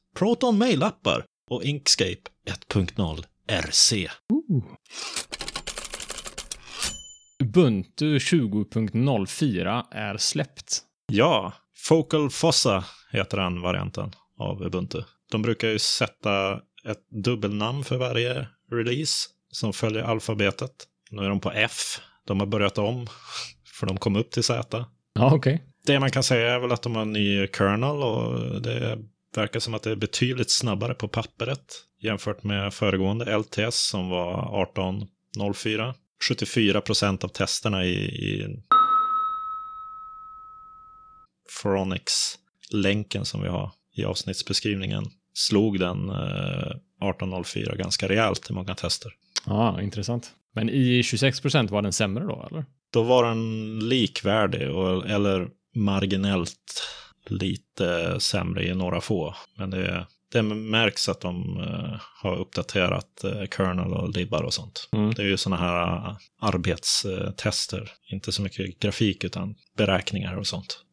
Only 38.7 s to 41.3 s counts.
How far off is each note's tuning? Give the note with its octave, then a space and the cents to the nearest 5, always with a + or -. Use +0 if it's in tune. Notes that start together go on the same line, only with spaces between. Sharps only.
E6 -40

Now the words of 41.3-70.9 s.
Foronix-länken som vi har i avsnittsbeskrivningen slog den eh, 18.04 ganska rejält i många tester. Ja, intressant. Men i 26% var den sämre då, eller? Då var den likvärdig, och, eller marginellt lite sämre i några få. Men det, det märks att de eh, har uppdaterat eh, kernel och libbar och sånt. Mm. Det är ju sådana här eh, arbetstester. Inte så mycket grafik utan beräkningar och sånt.